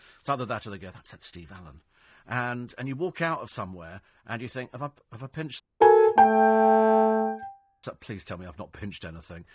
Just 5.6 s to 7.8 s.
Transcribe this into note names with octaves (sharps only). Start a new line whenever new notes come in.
F#4 A4 A#4 G#5
A3 G5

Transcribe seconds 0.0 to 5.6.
It's either that or they go, "That's that Steve Allen." And and you walk out of somewhere and you think, have I have I pinched